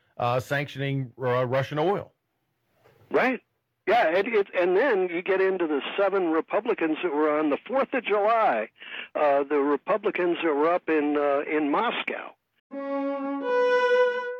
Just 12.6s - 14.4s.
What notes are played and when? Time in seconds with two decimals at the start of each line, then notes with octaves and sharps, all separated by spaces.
12.76 C#4
13.45 B4